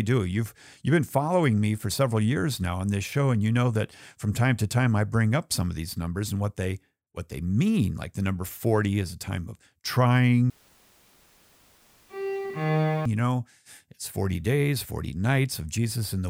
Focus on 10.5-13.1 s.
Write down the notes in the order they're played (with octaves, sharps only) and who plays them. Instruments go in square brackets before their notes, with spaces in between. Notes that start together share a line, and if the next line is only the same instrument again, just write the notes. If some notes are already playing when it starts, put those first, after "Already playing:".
[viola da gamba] G4
D#3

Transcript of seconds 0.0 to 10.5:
do. You've you've been following me for several years now on this show, and you know that from time to time I bring up some of these numbers and what they what they mean. Like the number 40 is a time of trying,